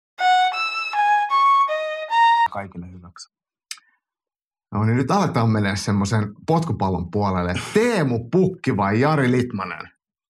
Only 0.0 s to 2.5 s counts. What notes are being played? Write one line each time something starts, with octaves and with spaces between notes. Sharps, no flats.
F#5
E6
G#5
C#6
D#5
A#5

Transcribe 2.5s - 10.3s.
Kaikille hyväksi. No niin nyt aletaan mennä semmoisen potkupallon puolelle. Teemu Pukki vai Jari Litmanen?